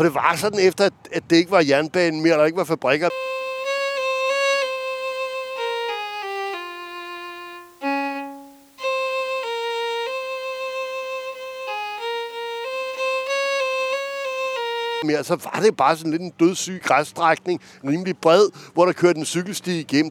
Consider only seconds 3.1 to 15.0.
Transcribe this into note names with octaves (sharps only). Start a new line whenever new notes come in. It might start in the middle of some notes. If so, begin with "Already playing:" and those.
Already playing: C5
C#5
C5
C#5
C5
A#4
G#4
G4
F4
C#4
C5
A#4
C5
C5
G#4
A#4
A#4
C5
C5
C#5
C5
C#5
C5
A#4